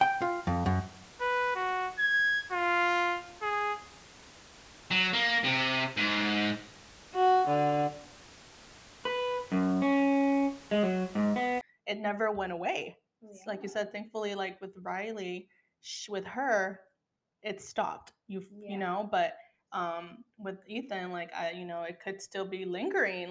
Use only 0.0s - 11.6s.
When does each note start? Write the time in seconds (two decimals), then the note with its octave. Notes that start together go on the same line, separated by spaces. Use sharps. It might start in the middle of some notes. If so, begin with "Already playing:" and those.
0.01 G5
0.22 F4
0.47 F2
0.66 F#2
1.21 B4
1.55 F#4
1.99 G#6
2.52 F4
3.42 G#4
4.91 F#3
5.13 A#3
5.44 C3
5.97 G#2
7.15 F#4
7.47 D3
9.05 B4
9.52 F#2
9.82 C#4
10.71 G#3
10.83 F#3
11.15 G#2
11.36 B3